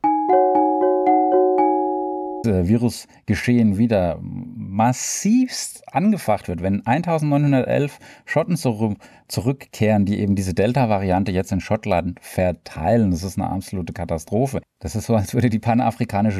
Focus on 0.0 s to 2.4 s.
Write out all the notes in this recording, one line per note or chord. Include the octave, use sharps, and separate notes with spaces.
D#4 G#5
F#4 C#5 F#5
D#4 G#5
F#4 C#5
D#4 F#5
F#4 C#5
D#4 G#5